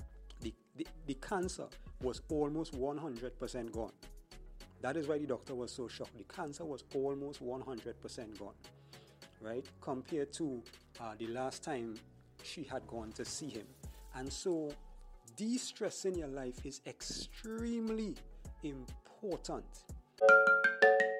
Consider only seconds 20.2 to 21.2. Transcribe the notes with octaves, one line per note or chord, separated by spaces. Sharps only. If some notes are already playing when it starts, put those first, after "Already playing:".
Already playing: A4 C#5 F#5
F6
F6
G6
A4 C#5 F#5 A6
A#6